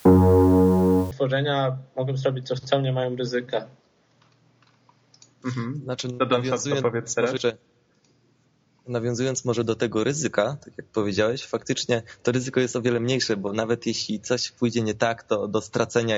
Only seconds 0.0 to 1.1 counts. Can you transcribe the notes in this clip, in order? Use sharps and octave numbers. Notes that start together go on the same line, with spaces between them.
F#2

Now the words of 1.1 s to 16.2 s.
tworzenia. Mogą zrobić co chcą, nie mają ryzyka. Mhm. Znaczy, to nawiązując, to może, nawiązując może do tego ryzyka, tak jak powiedziałeś, faktycznie to ryzyko jest o wiele mniejsze, bo nawet jeśli coś pójdzie nie tak, to do stracenia